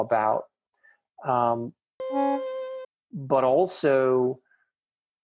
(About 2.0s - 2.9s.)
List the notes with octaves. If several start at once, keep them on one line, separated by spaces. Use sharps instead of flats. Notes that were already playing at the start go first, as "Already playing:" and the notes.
Already playing: C5
C#4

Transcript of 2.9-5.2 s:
but also,